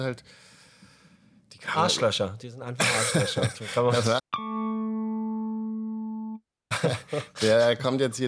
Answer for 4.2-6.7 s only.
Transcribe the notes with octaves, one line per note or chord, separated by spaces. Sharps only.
A3 C#6 D6